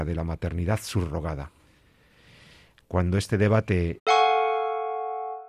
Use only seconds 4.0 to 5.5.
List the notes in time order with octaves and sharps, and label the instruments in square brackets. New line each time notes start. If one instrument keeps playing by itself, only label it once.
[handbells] A4 F5 F#5 G#5 C#6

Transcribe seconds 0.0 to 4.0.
de la maternidad subrogada cuando este debate